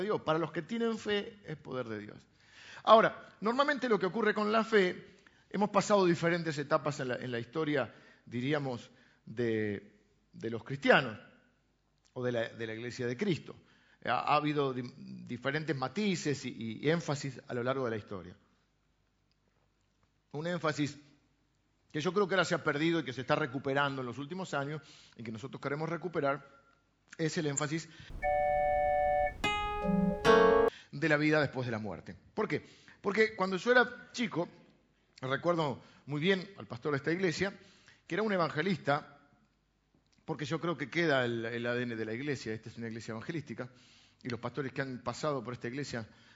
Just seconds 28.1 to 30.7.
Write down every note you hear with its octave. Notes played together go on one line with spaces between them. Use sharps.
D5 F#5
G#4
F3 G3
F#3 A3 A#3 C#4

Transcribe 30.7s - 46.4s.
de la vida después de la muerte. ¿Por qué? Porque cuando yo era chico, recuerdo muy bien al pastor de esta iglesia, que era un evangelista, porque yo creo que queda el, ADN de la iglesia, esta es una iglesia evangelística, y los pastores que han pasado por esta iglesia